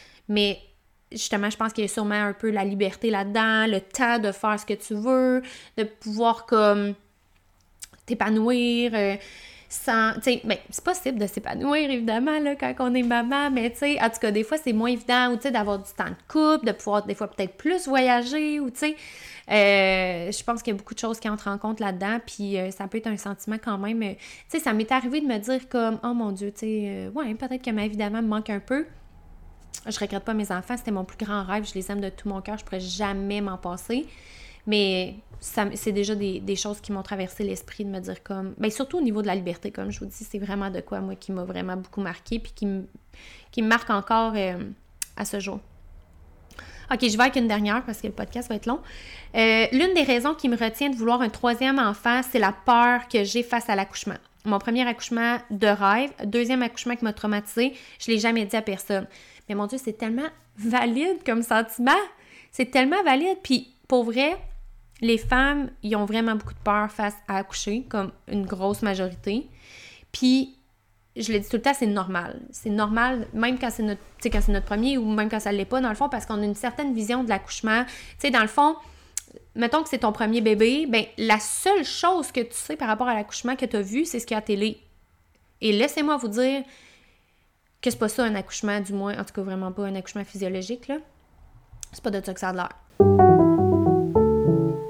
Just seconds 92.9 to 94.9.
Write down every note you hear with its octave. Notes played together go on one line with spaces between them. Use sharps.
G2 G4
F#4
E3
E4
G2 F#4
E4
E3 F#4
D2 A4
C#3 E3